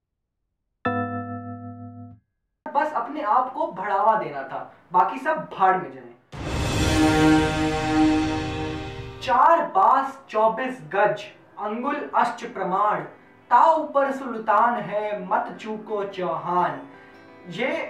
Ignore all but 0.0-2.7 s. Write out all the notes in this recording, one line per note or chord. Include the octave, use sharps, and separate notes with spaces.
G#2 B3 F5 E6 A6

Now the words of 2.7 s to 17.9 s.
बस अपने आप को बढ़ावा देना था। बाकी सब भाड़ में जाए। चार बास, चौबीस गज, अंगुल अष्ट प्रमाण ताऊ पर सुल्तान है, मत चूको चौहान। ये